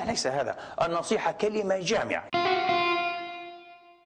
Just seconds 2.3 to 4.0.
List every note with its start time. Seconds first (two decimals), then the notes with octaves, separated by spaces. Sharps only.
2.34 F4
2.45 F#4
2.69 F4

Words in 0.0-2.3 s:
ليس هذا. النصيحة كلمة جامعة.